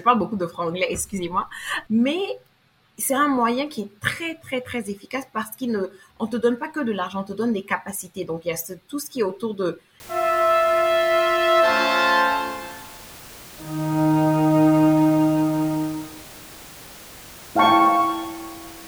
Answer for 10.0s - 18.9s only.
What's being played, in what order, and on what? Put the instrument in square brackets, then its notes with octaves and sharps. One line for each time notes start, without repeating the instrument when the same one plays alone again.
[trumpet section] F4 E5
A3 C#4 F4 C5 A5
[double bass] D#3 D#4
[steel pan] E4 F5 G5 A5 C#6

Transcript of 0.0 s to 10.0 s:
Je parle beaucoup de franglais, excusez-moi. Mais c'est un moyen qui est très, très, très efficace parce qu'il ne, on te donne pas que de l'argent, on te donne des capacités. Donc, il y a tout ce qui est autour de